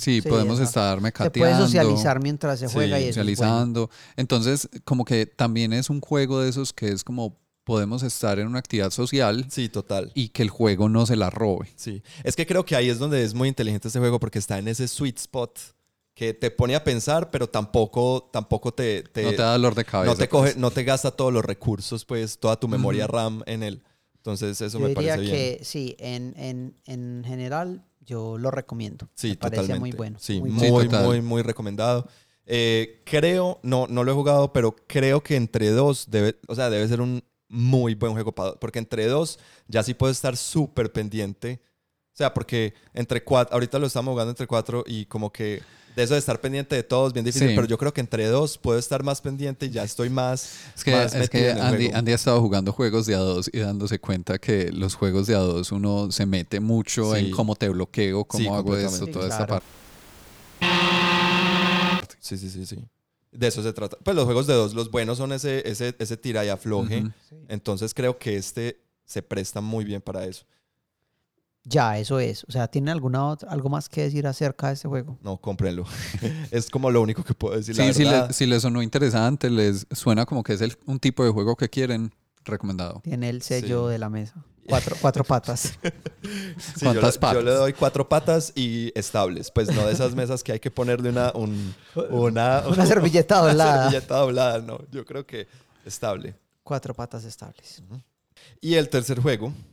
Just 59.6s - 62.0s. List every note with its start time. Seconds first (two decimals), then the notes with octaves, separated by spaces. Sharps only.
60.62 F3 F#3